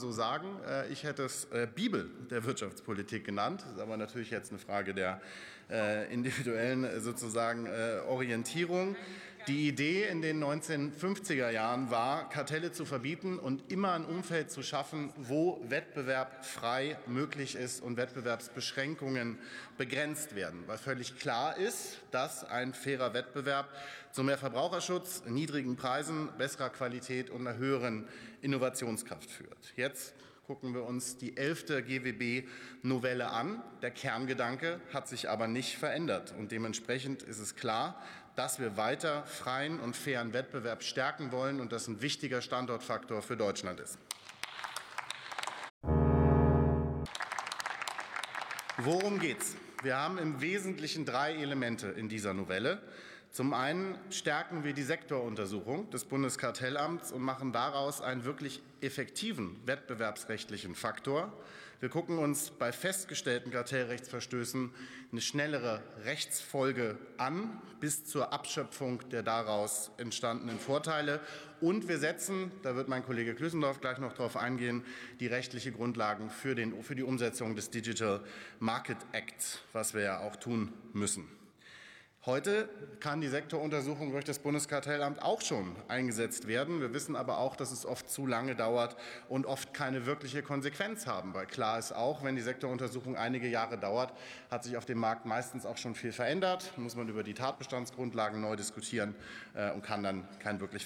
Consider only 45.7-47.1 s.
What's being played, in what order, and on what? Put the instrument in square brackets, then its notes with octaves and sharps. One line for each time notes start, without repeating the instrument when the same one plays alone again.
[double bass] D#2 C#3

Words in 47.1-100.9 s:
Worum geht's? Wir haben im Wesentlichen drei Elemente in dieser Novelle. Zum einen stärken wir die Sektoruntersuchung des Bundeskartellamts und machen daraus einen wirklich effektiven wettbewerbsrechtlichen Faktor. Wir gucken uns bei festgestellten Kartellrechtsverstößen eine schnellere Rechtsfolge an bis zur Abschöpfung der daraus entstandenen Vorteile. Und wir setzen, da wird mein Kollege Klüssendorf gleich noch darauf eingehen, die rechtliche Grundlagen für, den, für die Umsetzung des Digital Market Acts, was wir ja auch tun müssen. Heute kann die Sektoruntersuchung durch das Bundeskartellamt auch schon eingesetzt werden. Wir wissen aber auch, dass es oft zu lange dauert und oft keine wirkliche Konsequenz haben. Weil klar ist auch, wenn die Sektoruntersuchung einige Jahre dauert, hat sich auf dem Markt meistens auch schon viel verändert. Muss man über die Tatbestandsgrundlagen neu diskutieren äh, und kann dann kein wirklich